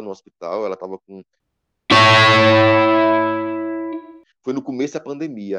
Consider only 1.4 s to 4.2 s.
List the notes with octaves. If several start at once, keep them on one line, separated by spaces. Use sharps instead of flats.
E4 C#5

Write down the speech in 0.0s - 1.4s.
no hospital, ela estava com...